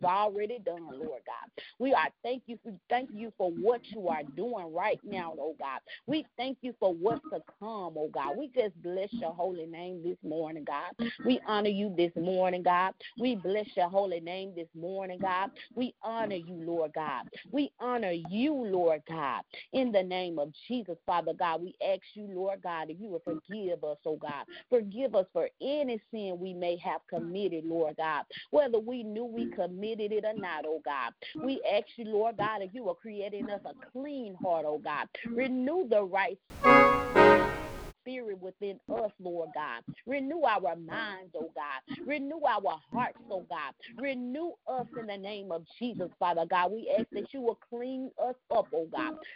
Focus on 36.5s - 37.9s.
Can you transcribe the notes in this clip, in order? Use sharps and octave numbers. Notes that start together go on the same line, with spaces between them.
C#3 B3 G#4 C#5
F#2 C#3 G#3 D#4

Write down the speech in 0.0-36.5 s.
already done, Lord God. We are thank you for thank you for what you are doing right now, oh God. We thank you for what's to come, oh God. We just bless your holy name this morning, God. We honor you this morning, God. We bless your holy name this this morning, God. We honor you, Lord God. We honor you, Lord God. In the name of Jesus, Father God, we ask you, Lord God, if you would forgive us, oh God. Forgive us for any sin we may have committed, Lord God. Whether we knew we committed it or not, oh God. We ask you, Lord God, if you were creating us a clean heart, oh God. Renew the right